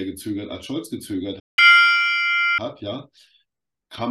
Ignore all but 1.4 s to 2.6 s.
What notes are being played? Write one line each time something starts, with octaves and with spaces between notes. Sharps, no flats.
F6 C7 D7 F#7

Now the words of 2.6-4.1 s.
hat, ja. Kann